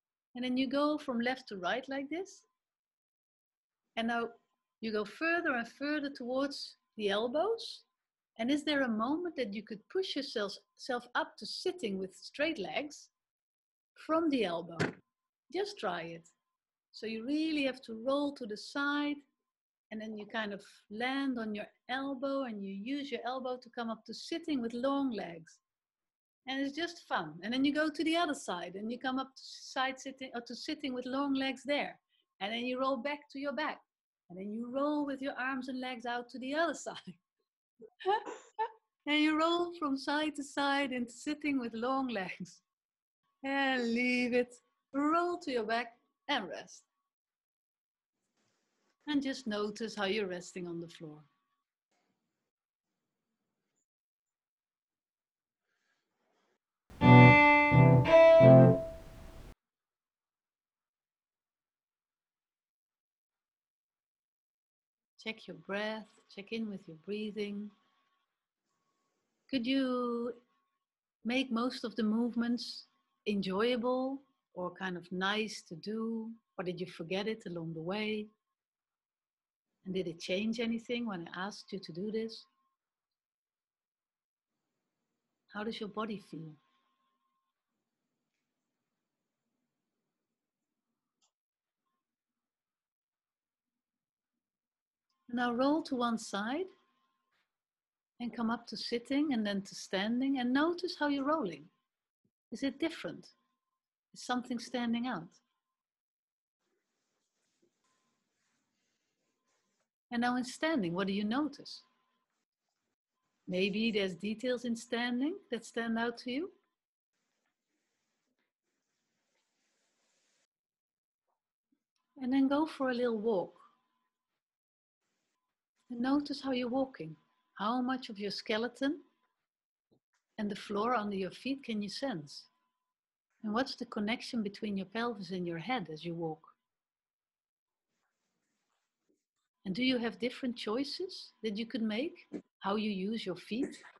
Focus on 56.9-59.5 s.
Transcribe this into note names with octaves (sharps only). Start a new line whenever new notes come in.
E2 B2 F#3 B3 D4
E2 C3 E3
E4
C3 F3 A3 C4